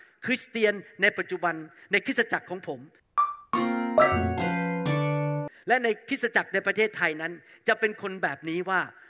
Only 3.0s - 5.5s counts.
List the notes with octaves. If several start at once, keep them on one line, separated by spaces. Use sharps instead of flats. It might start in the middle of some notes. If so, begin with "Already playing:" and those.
D6
A#3 C4 F4 A#4 C#6
F#4 C#5 D#5 D6 E6 G6 B6
F2 A#2 A3
F3 C#4 B4 C5 F5 A5
D3 D4 C#6 D6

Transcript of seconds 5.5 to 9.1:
และในคริสตจักรในประเทศไทยนั้นจะเป็นคนแบบนี้ว่า